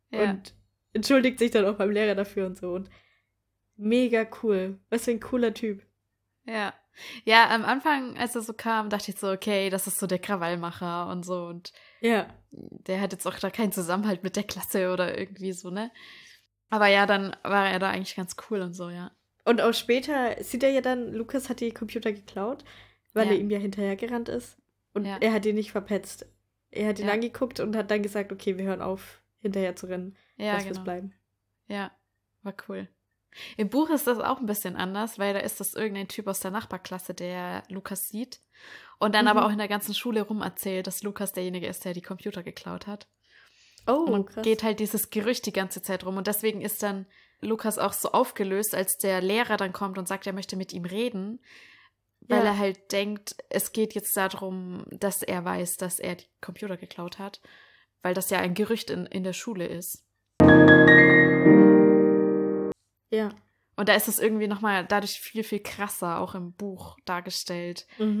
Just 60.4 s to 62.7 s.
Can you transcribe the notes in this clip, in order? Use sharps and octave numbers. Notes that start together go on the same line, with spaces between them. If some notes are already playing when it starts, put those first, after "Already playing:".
Already playing: F2 C#3 F3 A#3 D#4
G#6
G#6
A#6
C7
A#6
D#3 G3 A#3